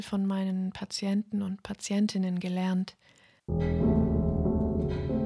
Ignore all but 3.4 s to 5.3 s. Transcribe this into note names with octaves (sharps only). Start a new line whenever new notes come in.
E1
D2 C3 F#3 A3
E1
D2 C3 F#3 A3
F#1
A3 C4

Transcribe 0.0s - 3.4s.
von meinen Patienten und Patientinnen gelernt.